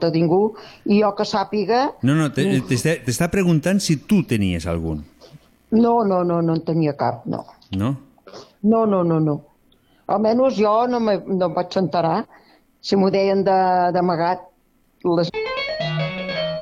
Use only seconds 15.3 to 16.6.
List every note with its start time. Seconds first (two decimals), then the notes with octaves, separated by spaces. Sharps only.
15.34 A4
15.46 C5
15.57 C#5
15.69 D#5
15.80 D#3 E5
15.99 C#5
16.05 F#3
16.18 C#5
16.29 E2 C#5
16.35 D#5